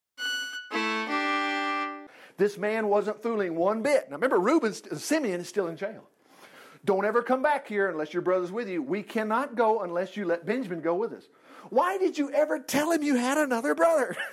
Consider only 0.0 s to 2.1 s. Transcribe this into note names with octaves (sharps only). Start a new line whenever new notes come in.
F#6
A3 E4
D4 G4